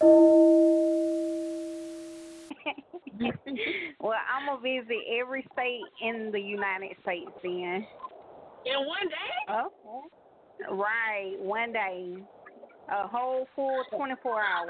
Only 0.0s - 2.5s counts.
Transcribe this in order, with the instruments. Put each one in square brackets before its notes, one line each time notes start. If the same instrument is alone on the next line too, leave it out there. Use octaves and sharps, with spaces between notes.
[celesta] E4 D#5